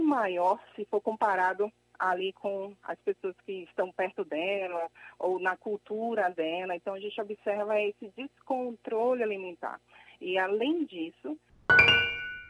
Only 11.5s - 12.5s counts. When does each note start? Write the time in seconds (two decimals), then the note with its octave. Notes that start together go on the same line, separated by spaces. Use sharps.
11.70 F#6
11.79 D7
11.88 F7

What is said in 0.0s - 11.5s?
maior se for comparado ali com as pessoas que estão perto dela ou na cultura dela. Então a gente observa esse descontrole alimentar. E além disso,